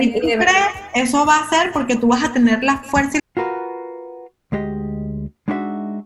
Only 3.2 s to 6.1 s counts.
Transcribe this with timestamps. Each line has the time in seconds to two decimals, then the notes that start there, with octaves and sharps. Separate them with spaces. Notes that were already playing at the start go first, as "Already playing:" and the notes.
3.37 F4 F#4 A#4 B4
4.52 D2 G#3 G4 D#5
5.48 G#3 D4 D#4 F#4 B4 E5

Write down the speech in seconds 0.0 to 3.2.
Si tú crees, eso va a ser porque tú vas a tener la fuerza y